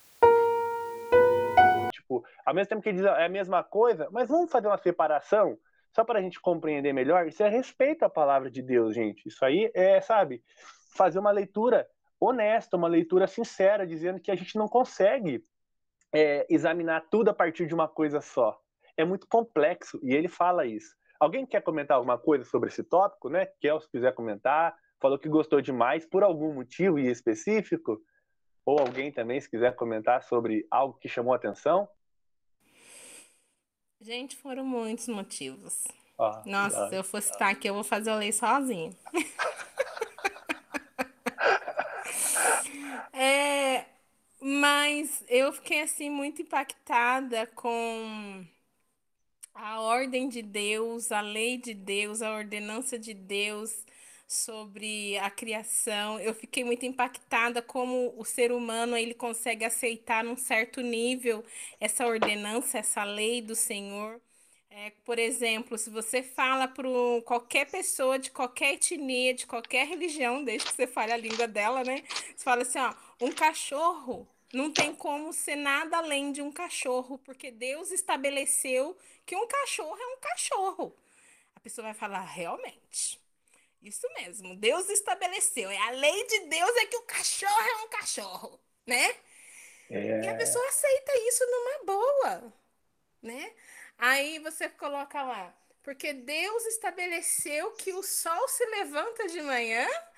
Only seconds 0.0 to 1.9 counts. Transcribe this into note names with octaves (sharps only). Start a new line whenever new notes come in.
A#4
B4
F#5